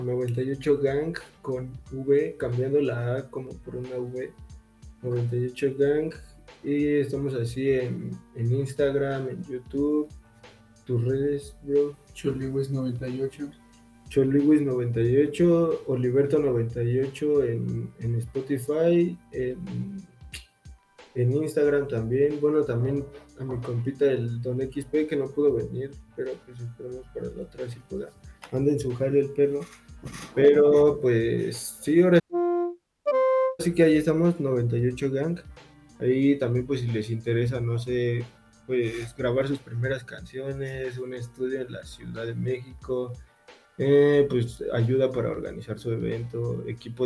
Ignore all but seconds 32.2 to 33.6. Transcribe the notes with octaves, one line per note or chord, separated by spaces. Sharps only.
F4
D5
C5